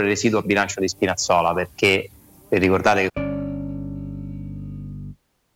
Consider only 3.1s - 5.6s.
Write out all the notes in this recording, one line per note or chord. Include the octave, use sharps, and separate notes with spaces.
G1 C#4 D5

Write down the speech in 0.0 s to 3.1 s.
residuo a bilancio di Spinazzola, perché ricordate che